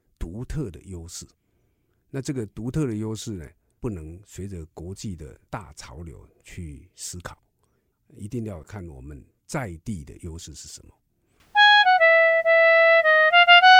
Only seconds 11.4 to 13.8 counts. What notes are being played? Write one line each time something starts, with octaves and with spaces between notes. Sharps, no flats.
G#5
F#5
E5
E5
D#5
F5
F5
F#5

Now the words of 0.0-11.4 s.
独特的优势。那这个独特的优势呢，不能随着国际的大潮流去思考，一定要看我们在地的优势是什么。